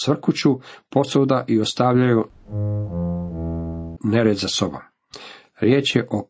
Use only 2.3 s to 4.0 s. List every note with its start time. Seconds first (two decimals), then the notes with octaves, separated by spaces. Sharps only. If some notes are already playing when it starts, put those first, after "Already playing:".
2.48 G#2
2.91 F2
3.33 E2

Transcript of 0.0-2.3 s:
crkuću posuda i ostavljaju